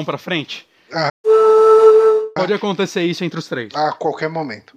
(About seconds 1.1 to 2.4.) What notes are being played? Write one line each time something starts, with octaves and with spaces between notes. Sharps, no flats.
A4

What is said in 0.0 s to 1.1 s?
um pra frente? Uhum.